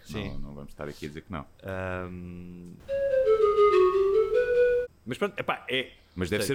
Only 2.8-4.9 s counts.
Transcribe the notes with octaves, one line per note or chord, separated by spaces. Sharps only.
C#5
C5
A4
G#4
G#4
F#4
G4
A4
B4
B4